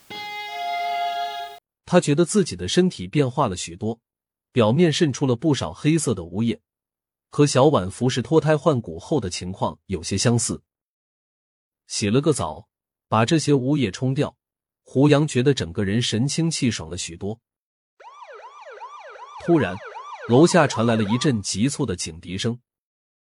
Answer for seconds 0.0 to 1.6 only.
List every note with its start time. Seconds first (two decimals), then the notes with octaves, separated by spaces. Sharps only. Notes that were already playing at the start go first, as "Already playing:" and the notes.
0.11 G#4
0.53 F5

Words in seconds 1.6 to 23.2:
他觉得自己的身体变化了许多，表面渗出了不少黑色的污液。和小婉服侍脱胎换骨后的情况有些相似。洗了个澡，把这些污液冲掉，胡杨觉得整个人神清气爽了许多。突然，楼下传来了一阵急促的警笛声。